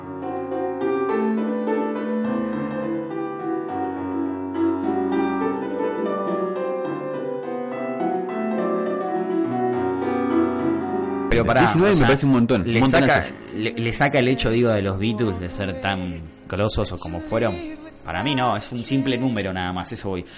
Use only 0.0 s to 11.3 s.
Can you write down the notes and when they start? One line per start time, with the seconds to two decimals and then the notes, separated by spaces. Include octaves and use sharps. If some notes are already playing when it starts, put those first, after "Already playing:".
Already playing: F#2 D3
0.22 C4 F#4
0.51 C4 F#4
0.80 C3 G4
1.09 A3 A4
1.37 D4 B4
1.67 D4 A4
1.95 A3 B4
2.24 E2 C5
2.53 D3 C5
2.71 C5
2.82 E3 B4
3.10 E3 G4
3.39 E3 F#4
3.68 F#2 F#4
3.96 F#2
4.11 E4
4.26 F#2
4.54 F#2 E4
4.83 G3 F#4
5.12 G3 G4
5.41 C3 A4
5.62 B4
5.70 D4
5.79 A4
5.84 B4
5.98 G3
6.06 D5
6.27 F#3 D5
6.56 C4 C5
6.84 D3 C5
7.14 C3 B4
7.43 B3 C5
7.71 C3 E5
8.00 F#3 F#5
8.29 A3 E5
8.51 C5
8.58 F#3 D5
8.86 F#3 D5
9.01 F#4
9.08 E4
9.15 F#3
9.30 E4
9.44 B2
9.51 F#4
9.72 F#2 F#4
10.01 B3 G4
10.30 F#2 E4
10.59 D2 E4
10.81 F#4
10.88 G3
11.03 G4